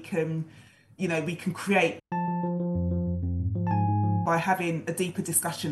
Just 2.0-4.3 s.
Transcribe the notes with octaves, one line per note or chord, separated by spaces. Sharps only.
F3 A5
F3
F3
F3
F2
F3
F2
F2
G#2
F3
A5
G#2 G#5
G#2
F3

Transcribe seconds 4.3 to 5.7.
by having a deeper discussion